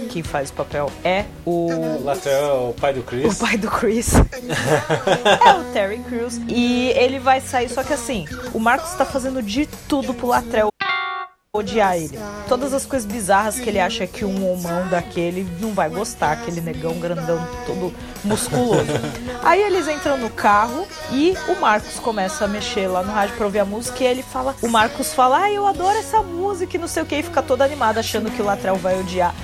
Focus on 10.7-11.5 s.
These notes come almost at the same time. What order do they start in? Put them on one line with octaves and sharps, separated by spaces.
G4 F#4 F5